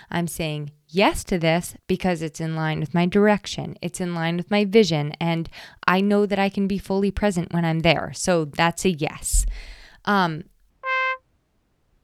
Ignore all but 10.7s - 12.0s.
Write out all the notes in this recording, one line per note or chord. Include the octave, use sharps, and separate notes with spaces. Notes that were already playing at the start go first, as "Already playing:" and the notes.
C5